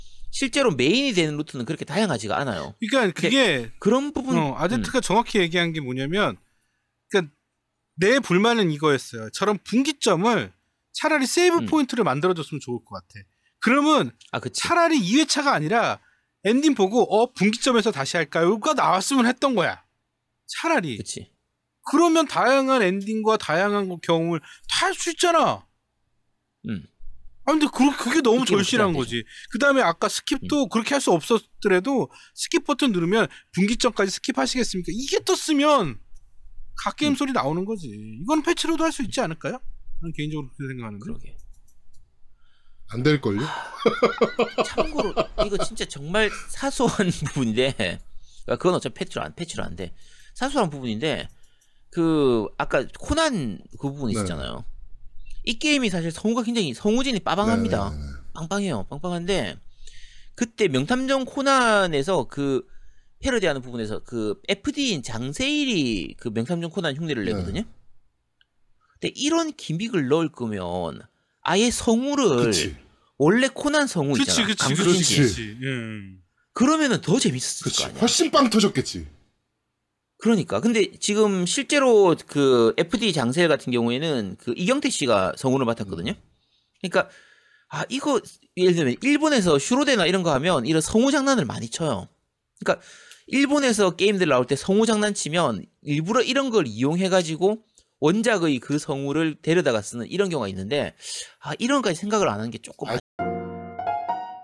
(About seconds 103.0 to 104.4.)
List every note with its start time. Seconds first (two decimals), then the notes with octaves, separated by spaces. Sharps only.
103.19 F#2 F3 A#3 F5
103.79 F#5
103.87 F5 G#5
104.09 F#5 A#5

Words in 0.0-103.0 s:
실제로 메인이 되는 루트는 그렇게 다양하지가 않아요. 그러니까 그게 그런 부분 어, 아제트가 정확히 얘기한 게 뭐냐면, 그러니까 내 불만은 이거였어요. 저런 분기점을 차라리 세이브 음. 포인트를 만들어줬으면 좋을 것 같아. 그러면 아 차라리 2회차가 아니라 엔딩 보고 어 분기점에서 다시 할까요?가 나왔으면 했던 거야. 차라리 그치 그러면 다양한 엔딩과 다양한 경험을 다 할 수 있잖아. 음 아 근데 그, 그게 너무 절실한 거지. 그 다음에 아까 스킵도 그렇게 할 수 없었더라도 스킵 버튼 누르면 분기점까지 스킵하시겠습니까? 이게 떴으면 갓게임 소리 나오는 거지. 이건 패치로도 할 수 있지 않을까요? 저는 개인적으로 그렇게 생각하는데. 그러게 안 될걸요? 참고로 이거 진짜 정말 사소한 부분인데 그러니까 그건 어차피 패치로 안 패치로 안 돼. 사소한 부분인데 그 아까 코난 그 부분 네. 있었잖아요. 이 게임이 사실 성우가 굉장히 성우진이 빠방합니다. 네, 네, 네. 빵빵해요. 빵빵한데 그때 명탐정 코난에서 그 패러디하는 부분에서 그 FD인 장세일이 그 명탐정 코난 흉내를 네. 내거든요. 근데 이런 기믹을 넣을 거면 아예 성우를 그치. 원래 코난 성우 그치, 있잖아. 그치, 강수진 그렇지, 씨. 음. 그러면은 더 재밌었을 그치. 거 아니야. 훨씬 빵 터졌겠지. 그러니까 근데 지금 실제로 그 FD 장세일 같은 경우에는 그 이경태 씨가 성우를 맡았거든요. 그러니까 아 이거 예를 들면 일본에서 슈로데나 이런 거 하면 이런 성우 장난을 많이 쳐요. 그러니까 일본에서 게임들 나올 때 성우 장난 치면 일부러 이런 걸 이용해 가지고 원작의 그 성우를 데려다가 쓰는 이런 경우가 있는데 아 이런까지 생각을 안 하는 게 조금 아.